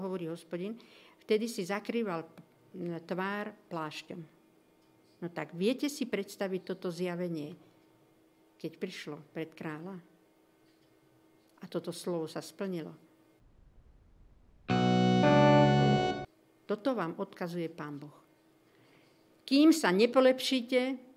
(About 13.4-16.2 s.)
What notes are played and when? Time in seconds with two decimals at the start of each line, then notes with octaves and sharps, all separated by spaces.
14.70 B1 F#4
15.23 C#2 D4
15.79 A#1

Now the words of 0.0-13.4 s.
hovorí hospodin, vtedy si zakrýval tvár plášťom. No tak viete si predstaviť toto zjavenie, keď prišlo pred kráľa? A toto slovo sa splnilo.